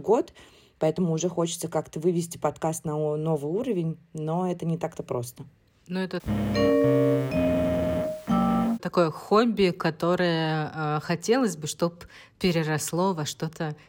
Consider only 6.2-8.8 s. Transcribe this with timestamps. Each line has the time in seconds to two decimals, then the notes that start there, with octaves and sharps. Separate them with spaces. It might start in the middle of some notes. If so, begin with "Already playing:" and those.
6.26 C2 G#2 G#3
6.54 C#4 A#4 D5
6.84 C3
7.32 D#1 F2 C4 D#5
8.29 C2 F#3 A#3 G5 D6 E6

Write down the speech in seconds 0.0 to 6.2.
год, поэтому уже хочется как-то вывести подкаст на новый уровень, но это не так-то просто. Ну, это